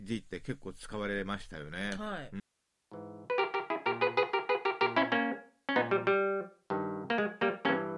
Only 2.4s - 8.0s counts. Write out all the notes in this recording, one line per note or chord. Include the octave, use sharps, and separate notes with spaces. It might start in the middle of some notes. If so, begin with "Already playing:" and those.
G#2 E3
B4
G4 A#4
G4 A#4
E4 G#4
A#2 G4 A#4
G#4 B4
G#4 B4
G4 A#4
G#4 B4
G4 A#4
A#2 G4 A#4
C#4 E4
A#3 C#4
C#4
A#2 B3 D#4
G3
G3
G2 D#3
A#3
G#3
G3 A#3
G2 E3 A#3 C#4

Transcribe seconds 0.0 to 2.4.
って結構使われましたよね。はいうん。